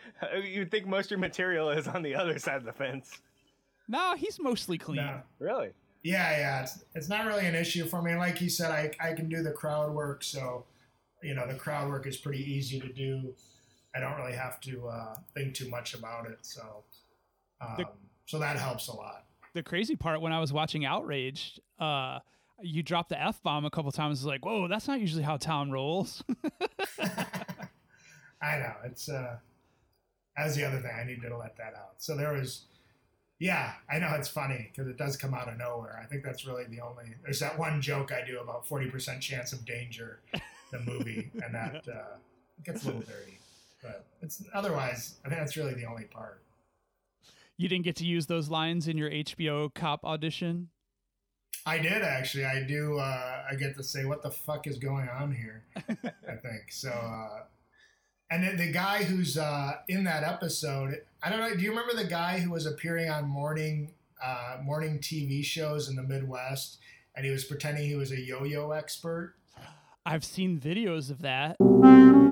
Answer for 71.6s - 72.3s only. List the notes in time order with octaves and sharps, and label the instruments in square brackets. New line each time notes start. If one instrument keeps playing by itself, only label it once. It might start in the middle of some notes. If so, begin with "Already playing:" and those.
Already playing: [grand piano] C2 B2 G3
[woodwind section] C4
C#4